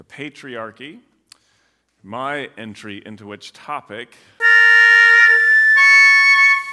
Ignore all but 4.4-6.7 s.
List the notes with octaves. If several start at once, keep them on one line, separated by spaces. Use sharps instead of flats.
A#4 A6
C#6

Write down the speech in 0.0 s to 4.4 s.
patriarchy. My entry into which topic